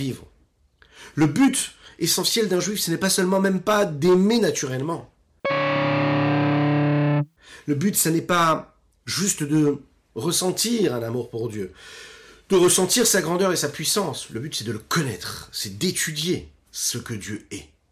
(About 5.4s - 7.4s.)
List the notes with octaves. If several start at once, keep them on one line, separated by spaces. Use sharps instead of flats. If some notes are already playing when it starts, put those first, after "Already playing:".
D3 C#5